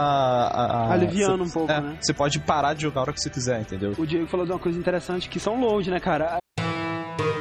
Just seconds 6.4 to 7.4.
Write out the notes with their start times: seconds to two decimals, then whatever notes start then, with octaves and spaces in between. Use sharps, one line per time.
6.58 E3
7.19 D#3